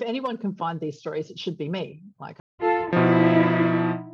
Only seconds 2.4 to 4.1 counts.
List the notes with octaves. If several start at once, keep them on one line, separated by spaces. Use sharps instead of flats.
F4 A4
B2 F3 D#4 E4